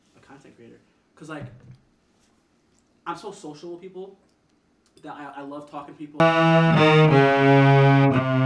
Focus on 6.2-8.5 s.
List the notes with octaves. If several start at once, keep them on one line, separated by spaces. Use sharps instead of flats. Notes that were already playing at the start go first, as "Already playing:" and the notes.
Already playing: E3
D#3
C#3
C3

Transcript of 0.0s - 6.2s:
a content creator. Cause like I'm so social with people that I, I love talking to people.